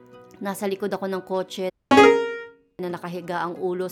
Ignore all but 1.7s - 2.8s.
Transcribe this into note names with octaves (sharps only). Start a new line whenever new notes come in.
C#4
G#4
A#4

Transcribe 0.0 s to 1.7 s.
Nasa likod ako ng kotse